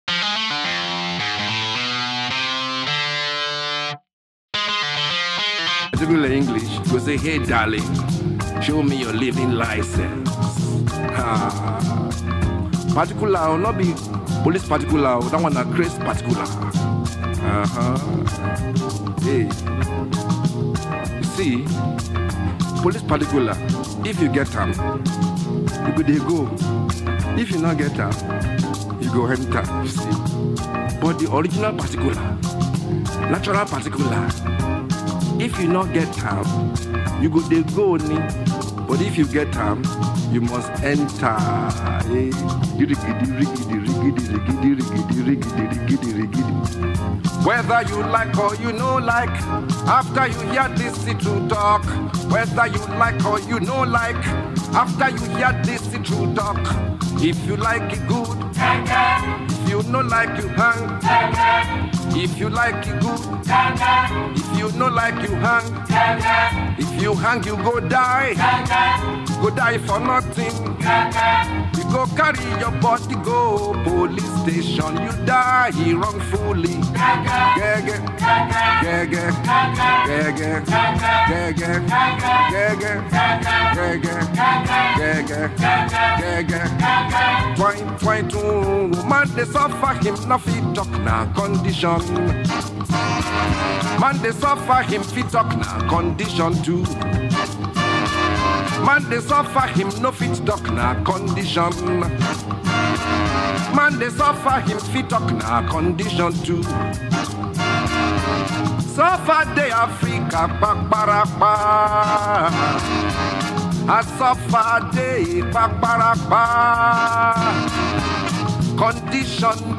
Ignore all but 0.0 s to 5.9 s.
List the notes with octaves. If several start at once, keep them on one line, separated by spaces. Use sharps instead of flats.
F3
G#3
A3
D3
F2
G#2
G#2
A2
B2
C3
D3
G#3
G#3
D3
D3
F3
G#3
E3
F3